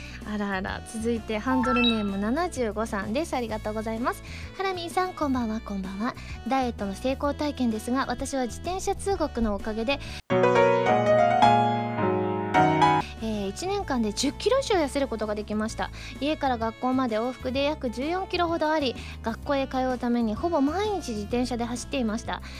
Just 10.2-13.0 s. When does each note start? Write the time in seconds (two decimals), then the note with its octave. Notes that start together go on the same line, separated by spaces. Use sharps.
10.30 B2 F#3 C#5
10.43 B4
10.55 A#4 C#5
10.86 A#2 G#3 D#5 F#5
11.06 D#5
11.18 F5
11.30 F#5
11.42 A#2 G#3 F5 G#5
11.98 G#2 F#3
12.54 F#2 D#3 F#3 F#5 A#5
12.82 G#5 B5